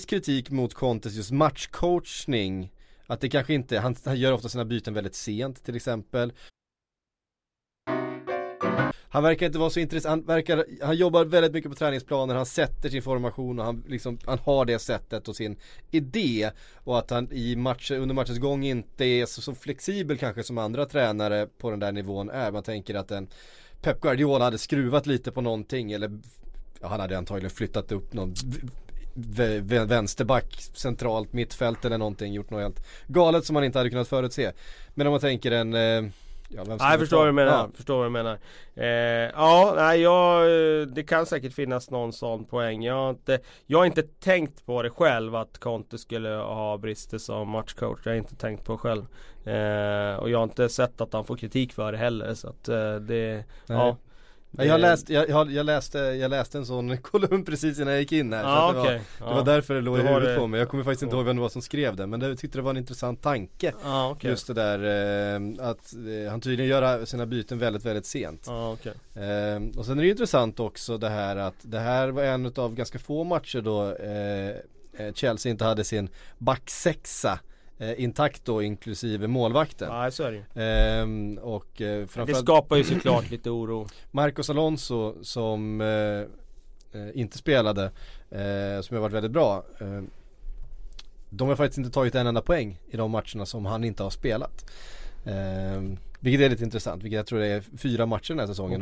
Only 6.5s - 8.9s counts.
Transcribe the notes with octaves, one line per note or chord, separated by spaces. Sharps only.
C3 D#4 F#4
F#4 C5 D5 F5
A2 C3 F#3 B3 D6
C#2 C#3 C4 D#4 C5 F#6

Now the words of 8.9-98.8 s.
Han verkar inte vara så intressant, han verkar, han jobbar väldigt mycket på träningsplanen, han sätter sin formation och han liksom, han har det sättet och sin idé. Och att han i match, under matchens gång inte är så, så flexibel kanske som andra tränare på den där nivån är. Man tänker att en Pep Guardiola hade skruvat lite på någonting eller ja, han hade antagligen flyttat upp någon vänsterback centralt mittfält eller någonting gjort något helt galet som man inte hade kunnat förutse. Men om man tänker en, eh, ja Nej, jag förstår vad du menar. Ja. Förstår vad du menar. Eh, ja, nej, jag, eh, det kan säkert finnas någon sån poäng. Jag har, inte, jag har inte tänkt på det själv att Conte skulle ha brister som matchcoach. Jag har inte tänkt på det själv. Eh, och jag har inte sett att han får kritik för det heller. Så att eh, det, ja. Ja, Jag, läst, jag, jag, jag, läste, jag läste en sån kolumn precis innan jag gick in här. så Ja, att det, okej. var, det var därför det låg i huvudet det- på mig. Jag kommer faktiskt inte ihåg vem det var som skrev det. Men det, jag tyckte det var en intressant tanke. Ja, okej. Just det där eh, att eh, han tydligen gör sina byten väldigt, väldigt sent. Okej. Ehm, och sen är det intressant också det här att det här var en av ganska få matcher då eh, eh, Chelsea inte hade sin backsexa eh, intakt då inklusive målvakten. Ja, så är det. Ehm, och eh, Det skapar ju såklart lite oro. Marcos Alonso som eh, eh, inte spelade, eh, som har varit väldigt bra. Eh, de har faktiskt inte tagit en enda poäng i de matcherna som han inte har spelat. Eh, vilket är lite intressant, vilket jag tror det är fyra matcher den här säsongen